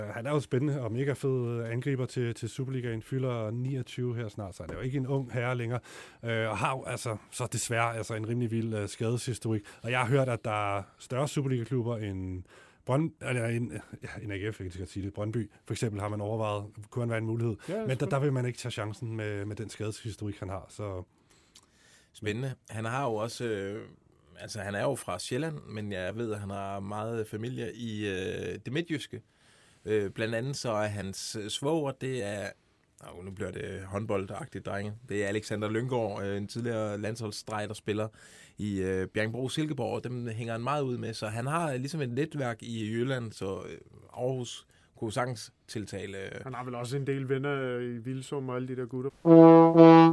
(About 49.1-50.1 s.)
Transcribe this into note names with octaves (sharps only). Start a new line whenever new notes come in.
E3
E3